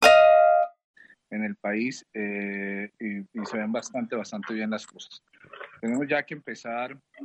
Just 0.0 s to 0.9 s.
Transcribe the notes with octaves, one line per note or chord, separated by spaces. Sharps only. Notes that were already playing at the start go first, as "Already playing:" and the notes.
D#5 F5 D#6